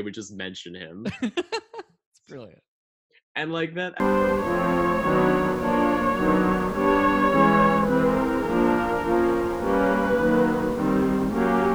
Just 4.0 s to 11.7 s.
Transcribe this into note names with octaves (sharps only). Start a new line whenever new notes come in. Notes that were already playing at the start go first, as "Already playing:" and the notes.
Already playing: G3 B3 D4 C5
F3 A3 C4 C#5
D#3 F#3 B3 D4
F3 A#3 D4 C#5
D#3 F#3 B3 D4
G3 B3 D4 C#5
E3 G#3 C#4
E3 G#3 C4 B4
A#4
F3 A#3 D4
F3 A#3 C#4
G3 A#3 C#4 B4
D#3 F#3 A#3
D#3 G3 C4
F#3 A#3 C#4 G4